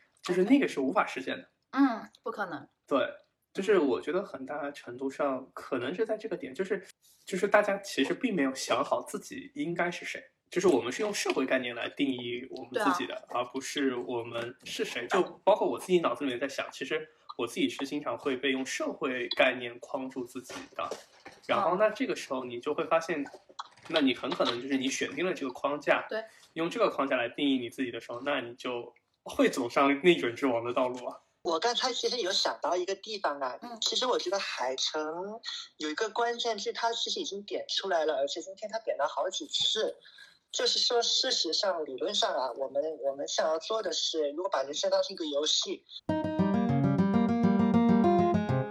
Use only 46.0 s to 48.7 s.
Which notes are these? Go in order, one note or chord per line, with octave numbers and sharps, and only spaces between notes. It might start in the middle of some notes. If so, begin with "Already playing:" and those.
D#4
D#4
G3
A#3
C#3
G3
G3
A#3
A#3
G3
A#3
A#3
G3
F4
G#3
G#3
C3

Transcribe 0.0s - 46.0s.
就是那个是无法实现的。嗯，不可能。对，就是我觉得很大程度上可能是在这个点，就是就是大家其实并没有想好自己应该是谁。就是我们是用社会概念来定义我们自己的，而不是我们是谁。就包括我自己脑子里面在想，其实我自己是经常会被用社会概念框住自己的。然后哦那这个时候你就会发现，那你很可能就是你选定了这个框架，对，用这个框架来定义你自己的时候，那你就会走上内卷之王的道路啊。我刚才其实有想到一个地方啊，嗯其实我觉得海城有一个关键字，它其实已经点出来了，而且今天他点了好几次。就是说，事实上，理论上啊，我们我们想要做的是，如果把人生当成一个游戏，